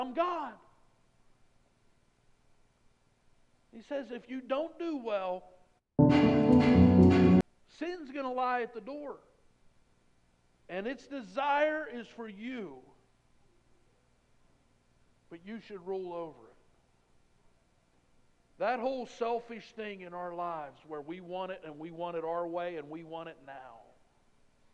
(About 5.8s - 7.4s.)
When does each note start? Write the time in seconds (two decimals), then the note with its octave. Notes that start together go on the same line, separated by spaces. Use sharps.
5.99 D3
6.23 A3
6.48 B3
6.74 F#2
6.98 F#3
7.24 F#3